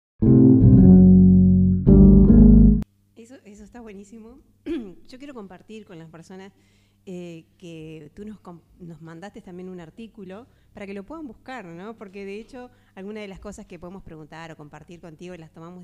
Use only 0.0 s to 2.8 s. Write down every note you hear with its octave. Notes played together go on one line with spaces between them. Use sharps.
A2 C3
A#1 G2 C3
F#1 F#3 C#4
G#1 D2 G3
G#1 G#3 A#3